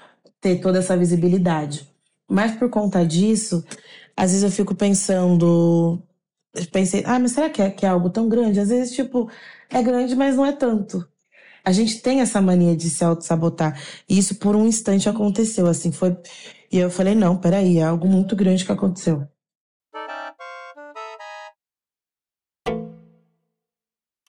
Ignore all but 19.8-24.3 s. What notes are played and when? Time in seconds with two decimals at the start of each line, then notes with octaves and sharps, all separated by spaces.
19.94 D#4 A4 D5
20.08 C#4 D#4 D5 E5 G5 A5
20.40 C5 F5 C#6
20.76 D4
20.96 A4 E5 A#5 B5 D#6
21.19 D#5 G#5 A#5 B5
22.66 E3 A3 A#3 F4 C#6